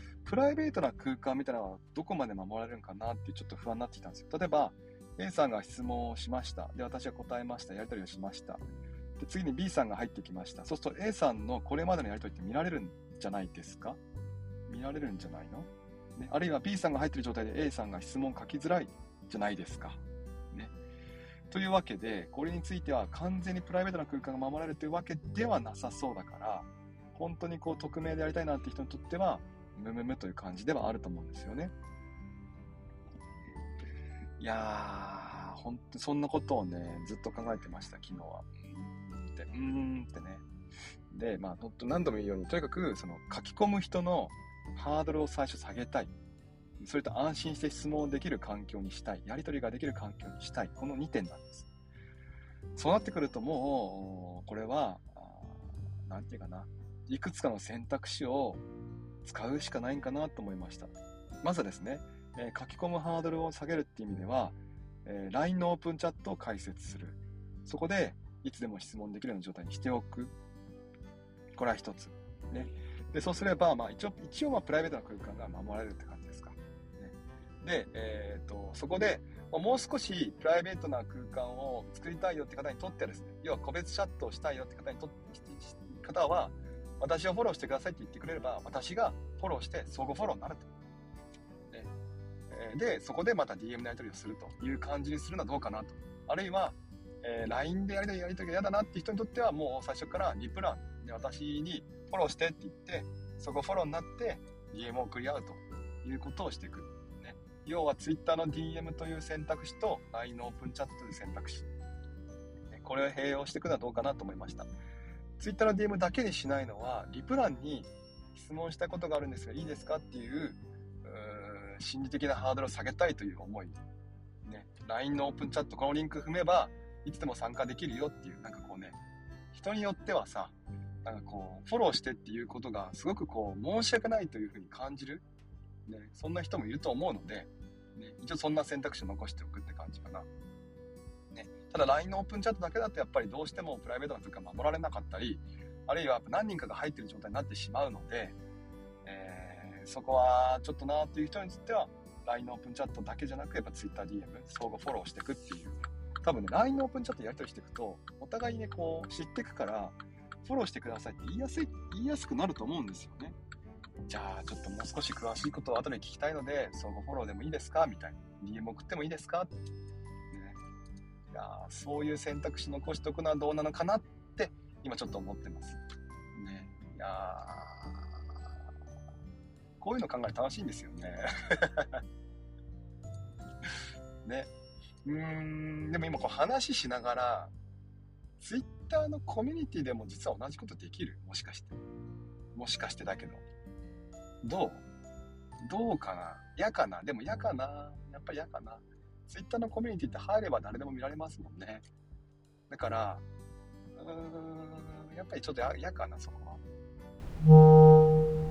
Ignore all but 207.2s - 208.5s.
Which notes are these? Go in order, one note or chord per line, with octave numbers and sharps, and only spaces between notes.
D#3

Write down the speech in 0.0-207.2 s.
プライベートな空間みたいなのはどこまで守られるのかなってちょっと不安になってきたんですよ。例えば、A さんが質問をしました。で、私は答えました。やり取りをしました。で、次に B さんが入ってきました。そうすると A さんのこれまでのやり取りって見られるん じゃないですか？見られるんじゃないの？ね、あるいは B さんが入ってる状態で A さんが質問書きづらい じゃないですか。ね。というわけで、これについては完全にプライベートな空間が守られるというわけではなさそうだから、本当にこう匿名でやりたいなって人にとっては、ムムムという感じではあると思うんですよね。いやー、ほんとそんなことをね、ずっと考えてました、昨日は。うーんって、うーんってね。で、まあ、ほんと何度も言うように、とにかく、その書き込む人のハードルを最初下げたい。それと安心して質問できる環境にしたい。やり取りができる環境にしたい。この2点なんです。そうなってくるともう、これは、なんていうかな。いくつかの選択肢を使うしかないんかなと思いました。まずですね、えー、書き込むハードルを下げるっていう意味では、えー、LINE のオープンチャットを開設する。そこで、いつでも質問できるような状態にしておく。これは一つ。ね。で、そうすれば、まあ一応、一応まあプライベートな空間が守られるって感じですか。で、えっ、と、そこで、もう少しプライベートな空間を作りたいよって方にとってはですね、要は個別チャットをしたいよって方にとって、方は、私をフォローしてくださいって言ってくれれば、私がフォローして相互フォローになると。で、そこでまた DM のやり取りをするという感じにするのはどうかなと。あるいは、えー、LINE でやり取りやり取りが嫌だなっていう人にとっては、もう最初からリプランで私にフォローしてって言って、そこフォローになって DM を送り合うと いうことをしていく。ね、要は Twitter の DM という選択肢と LINE のオープンチャットという選択肢。これを併用していくのはどうかなと思いました。Twitter の DM だけにしないのは、リプ欄に 質問したことがあるんですが、いいですかっていう、う心理的なハードルを下げたいという思い。ね、LINE のオープンチャット、このリンク踏めば、いつでも参加できるよっていう、なんかこうね、人によってはさ、なんかこう、フォローしてっていうことがすごくこう、申し訳ないというふうに感じる、ね、そんな人もいると思うので、ね、一応そんな選択肢を残しておくって感じかな。ね、ただ LINE のオープンチャットだけだとやっぱりどうしてもプライベートな時間守られなかったり、あるいは何人かが入ってる状態になってしまうので、えー、そこはちょっとなっていう人については、LINE のオープンチャットだけじゃなく、やっぱ TwitterDM、相互フォローしていくっていう。多分ね、LINE のオープンチャットやり取りしていくと、お互いね、こう、知っていくから、フォローしてくださいって言いやすい、言いやすくなると思うんですよね。じゃあ、ちょっともう少し詳しいことを後で聞きたいので、相互フォローでもいいですか？みたいな。DM 送ってもいいですか？って、ね。いやそういう選択肢残しておくのはどうなのかなって、今ちょっと思ってます。ね。いやこういうの考え楽しいんですよね。ね。うん、でも今こう話しながら、Twitter のコミュニティでも実は同じことできる？もしかして。もしかしてだけど。どう？どうかな？嫌かな？でも嫌かな？やっぱり嫌かな ?Twitter のコミュニティって入れば誰でも見られますもんね。だから、うーん、やっぱりちょっと嫌かな、そこは。